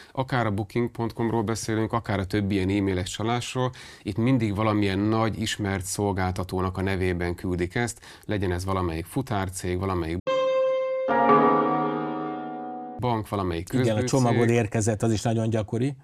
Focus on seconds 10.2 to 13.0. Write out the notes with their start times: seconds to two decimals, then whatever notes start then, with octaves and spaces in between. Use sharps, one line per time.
10.27 C5
11.08 C#3 A#3 A#4
11.29 D#2 B3 G#4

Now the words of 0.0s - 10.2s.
Akár a booking.com-ról beszélünk, akár a többi ilyen e-mailes csalásról, itt mindig valamilyen nagy ismert szolgáltatónak a nevében küldik ezt, legyen ez valamelyik futárcég, valamelyik